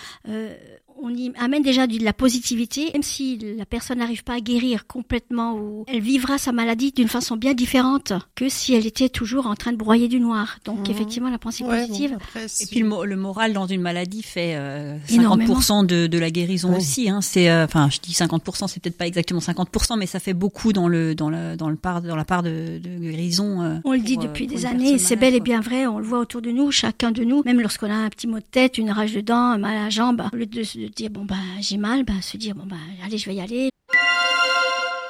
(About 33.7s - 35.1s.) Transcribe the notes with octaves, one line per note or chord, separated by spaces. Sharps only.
C5 F5 F6 B6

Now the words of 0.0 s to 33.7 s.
euh, on y amène déjà de la positivité, même si la personne n'arrive pas à guérir complètement ou elle vivra sa maladie d'une façon bien différente que si elle était toujours en train de broyer du noir. Donc Mhm. effectivement, la pensée Ouais, bon, positive, après, Et puis le, mo- le moral dans une maladie fait euh, Énormément. 50% de, de la guérison Oui. aussi. Hein. C'est, euh, enfin, je dis 50%, c'est peut-être pas exactement 50%, mais ça fait beaucoup dans le dans le dans le part dans la part de, de guérison. euh, On le dit pour, euh, depuis des années, c'est bel et bien vrai, on le voit autour de nous, chacun de nous, même lorsqu'on a un petit mot de tête, une rage de dents, un mal à la jambe, au lieu de dire bon bah j'ai mal, bah se dire bon bah allez je vais y aller,